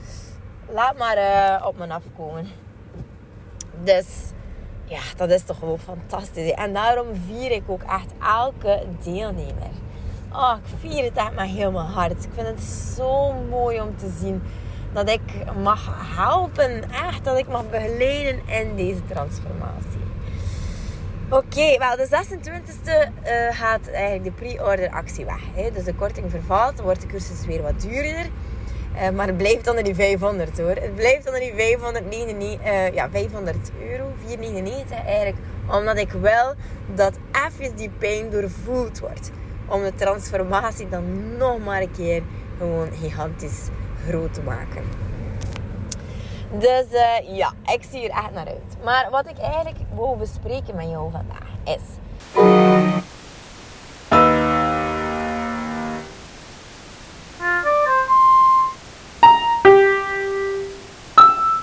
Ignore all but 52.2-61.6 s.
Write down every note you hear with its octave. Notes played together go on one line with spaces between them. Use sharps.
D#3 F3 F#3 F#4 G#4 A#4 D#5 B5
D#2 D#4 B4 E6
F4
D5
C5
C6
A#5
G4
E6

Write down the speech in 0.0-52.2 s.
laat maar uh, op me afkomen. Dus ja, dat is toch gewoon fantastisch. En daarom vier ik ook echt elke deelnemer. Oh, ik vier het echt maar helemaal hard. Ik vind het zo mooi om te zien dat ik mag helpen. Echt, dat ik mag begeleiden in deze transformatie. Oké, wel de 26e uh, gaat eigenlijk de pre-order actie weg. Hè? Dus de korting vervalt, wordt de cursus weer wat duurder. Uh, maar het blijft onder die 500 hoor. Het blijft onder die 599, uh, ja, 500 euro, 499 eigenlijk. Omdat ik wil dat even die pijn doorvoeld wordt. Om de transformatie dan nog maar een keer gewoon gigantisch groot te maken. Dus uh, ja, ik zie er echt naar uit. Maar wat ik eigenlijk wil bespreken met jou vandaag is